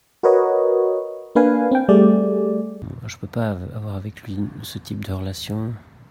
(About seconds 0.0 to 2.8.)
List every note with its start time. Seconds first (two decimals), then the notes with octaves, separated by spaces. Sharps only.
0.23 F#4 A#4 B4 C#5 D#5
1.35 A#3 D4 B4 F5 G#5
1.71 C4 G5
1.89 G3 A3 G#4 D5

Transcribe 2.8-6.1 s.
je peux pas avoir avec lui ce type de relation,